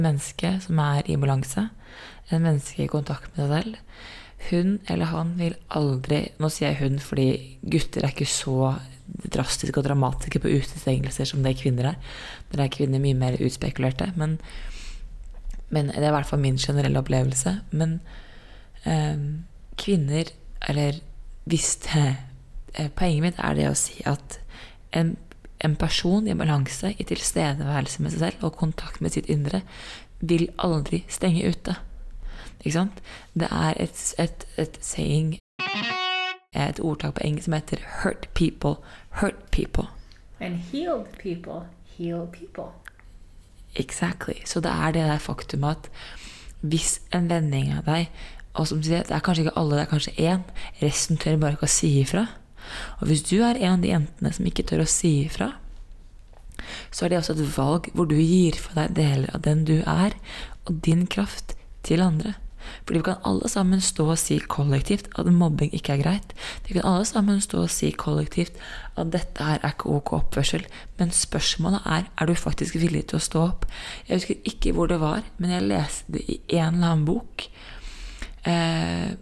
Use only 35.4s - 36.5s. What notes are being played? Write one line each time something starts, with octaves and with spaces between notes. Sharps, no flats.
F#4
G4
G#3
A#3
F#4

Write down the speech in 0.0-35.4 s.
menneske som er i balanse, en menneske i kontakt med seg selv. Hun eller han vil aldri Nå sier jeg hun fordi gutter er ikke så drastiske og dramatiske på utestengelser som det kvinner er. Der er kvinner mye mer utspekulerte. Men, men det er i hvert fall min generelle opplevelse. Men eh, kvinner, eller hvis det poenget mitt er det å si at en, en person i balanse, i tilstedeværelse med seg selv og kontakt med sitt indre, vil aldri stenge ute. Ikke sant? Det er et, et, et saying,